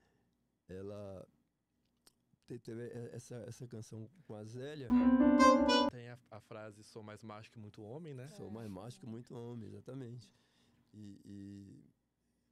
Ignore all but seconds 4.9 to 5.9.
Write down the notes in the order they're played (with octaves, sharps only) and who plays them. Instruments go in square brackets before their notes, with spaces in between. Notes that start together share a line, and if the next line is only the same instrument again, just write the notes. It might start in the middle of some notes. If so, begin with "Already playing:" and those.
Already playing: [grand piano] B3
C4
D4
[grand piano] C#4 [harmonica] C5
[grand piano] D4
[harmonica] B4